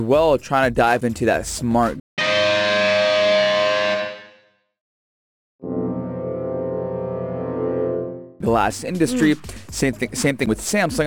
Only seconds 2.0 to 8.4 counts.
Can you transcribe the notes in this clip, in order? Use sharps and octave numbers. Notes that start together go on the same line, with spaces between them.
C5 D#5
B1 F2 C3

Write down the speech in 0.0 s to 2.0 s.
well trying to dive into that smart